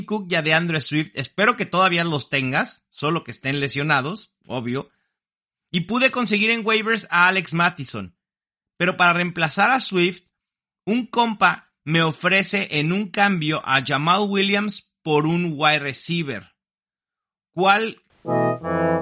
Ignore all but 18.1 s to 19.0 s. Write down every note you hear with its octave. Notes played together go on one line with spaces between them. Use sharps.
B2 E3 A3 D#5 E5
F2 E3